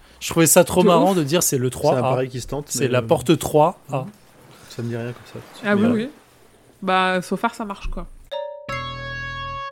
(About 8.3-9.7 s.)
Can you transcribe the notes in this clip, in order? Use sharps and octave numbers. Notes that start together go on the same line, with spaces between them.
C#5 D5 A#5
E1 C#5 E6 C7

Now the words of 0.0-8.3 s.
je trouvais ça trop marrant ouf. de dire c'est le C'est 3 un A. pari qui se tente. C'est la porte 3 A. Ça me dit rien comme ça. Ah oui, oui. Bah, so far, ça marche, quoi.